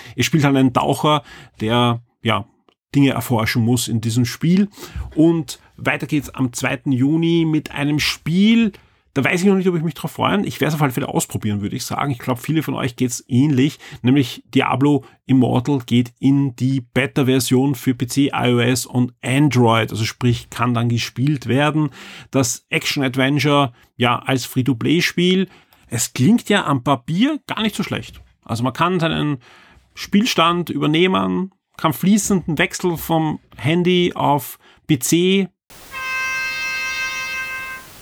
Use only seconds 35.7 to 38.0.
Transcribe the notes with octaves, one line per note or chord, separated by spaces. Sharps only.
D#4 C5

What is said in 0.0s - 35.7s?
es spielt halt einen Taucher, der, ja, Dinge erforschen muss in diesem Spiel. Und weiter geht's am 2. Juni mit einem Spiel, da weiß ich noch nicht, ob ich mich drauf freuen. Ich werde es auf alle Fälle ausprobieren, würde ich sagen. Ich glaube, viele von euch geht's ähnlich. Nämlich Diablo Immortal geht in die Beta-Version für PC, iOS und Android. Also sprich, kann dann gespielt werden. Das Action-Adventure, ja, als Free-to-Play-Spiel. Es klingt ja am Papier gar nicht so schlecht. Also man kann seinen Spielstand übernehmen, kann fließenden Wechsel vom Handy auf PC